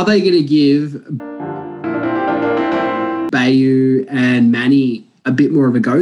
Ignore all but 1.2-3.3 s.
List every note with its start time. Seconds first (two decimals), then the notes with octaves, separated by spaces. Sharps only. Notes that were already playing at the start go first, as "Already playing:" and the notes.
Already playing: A#3 D4
1.40 G2 D3 F3
1.84 A#2 F3 E4
1.94 D4
2.03 C4 E4
2.15 G4
2.28 A#2 F3 D4 F4
2.42 A#3 D4
2.57 C4 E4
2.71 A2 F3 C4 E4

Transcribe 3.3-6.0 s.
Bayou and Manny a bit more of a go